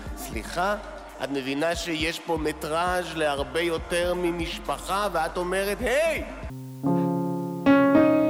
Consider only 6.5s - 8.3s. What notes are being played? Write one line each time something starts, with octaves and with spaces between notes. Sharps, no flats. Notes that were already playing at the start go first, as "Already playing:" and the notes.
Already playing: C3
C#3 F3
C#4
D#4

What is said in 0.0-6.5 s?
סליחה, את מבינה שיש פה מטראז' להרבה יותר ממשפחה, ואת אומרת, היי,